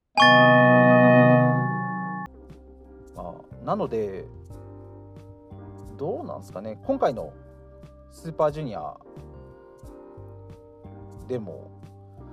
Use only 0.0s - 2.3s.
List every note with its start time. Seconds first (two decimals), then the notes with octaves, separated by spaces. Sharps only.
0.17 C3 D#3 F#3 B3 D#5 G#5 C#6 A6